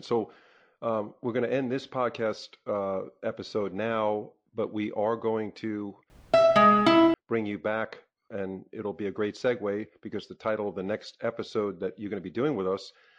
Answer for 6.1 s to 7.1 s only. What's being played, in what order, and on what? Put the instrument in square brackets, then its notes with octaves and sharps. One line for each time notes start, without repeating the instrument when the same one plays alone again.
[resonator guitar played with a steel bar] E5
G#3
E4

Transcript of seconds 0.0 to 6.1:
So um, we're going to end this podcast uh, episode now, but we are going to